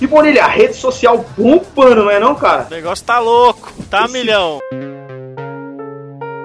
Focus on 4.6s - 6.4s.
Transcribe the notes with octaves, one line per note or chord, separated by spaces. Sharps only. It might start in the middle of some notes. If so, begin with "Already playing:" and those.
Already playing: C5
C3
C#3
C3
C#3 A#4
A4
A#4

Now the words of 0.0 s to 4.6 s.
E Bonilha, a rede social bombando, não é não, cara? O negócio tá louco, tá Esse milhão.